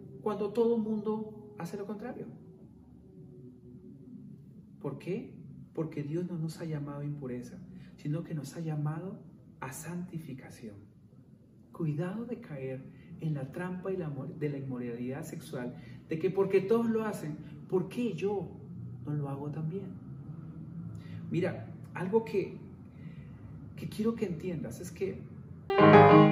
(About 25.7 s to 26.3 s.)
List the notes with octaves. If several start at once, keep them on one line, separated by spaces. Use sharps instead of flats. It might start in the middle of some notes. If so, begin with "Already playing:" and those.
Already playing: G4
G#2 D#3 G#3
G#1 G#4
D#3 G#3